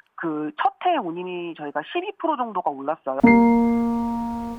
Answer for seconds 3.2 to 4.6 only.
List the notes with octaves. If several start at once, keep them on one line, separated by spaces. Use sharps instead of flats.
A#3 C7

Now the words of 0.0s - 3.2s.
그 첫해 운임이 저희가 12% 정도가 올랐어요.